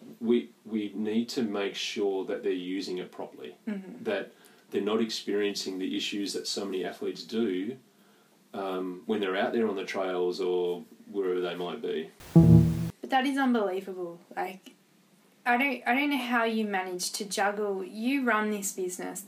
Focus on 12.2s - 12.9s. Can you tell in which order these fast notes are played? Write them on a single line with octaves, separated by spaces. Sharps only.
E3 E2 A#2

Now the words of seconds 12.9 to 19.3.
But that is unbelievable. Like I don't I don't know how you manage to juggle you run this business.